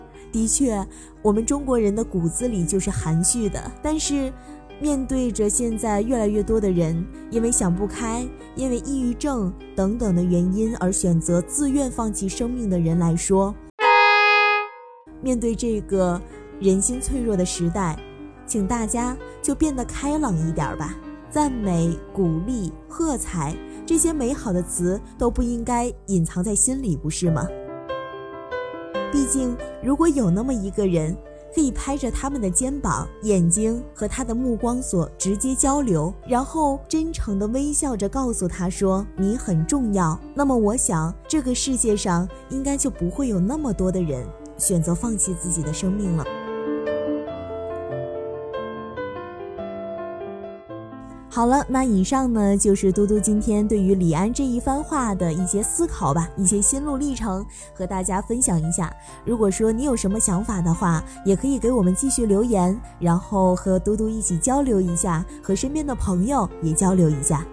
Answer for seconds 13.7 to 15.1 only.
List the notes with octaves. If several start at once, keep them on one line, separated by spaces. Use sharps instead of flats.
G#4 B4 C5 A#5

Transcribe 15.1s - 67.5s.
面对这个人心脆弱的时代，请大家就变得开朗一点吧。赞美、鼓励、喝彩这些美好的词都不应该隐藏在心里，不是吗？毕竟，如果有那么一个人可以拍着他们的肩膀，眼睛和他的目光所直接交流，然后真诚地微笑着告诉他说“你很重要”，那么我想这个世界上应该就不会有那么多的人。选择放弃自己的生命了。好了，那以上呢就是嘟嘟今天对于李安这一番话的一些思考吧，一些心路历程和大家分享一下。如果说你有什么想法的话，也可以给我们继续留言，然后和嘟嘟一起交流一下，和身边的朋友也交流一下。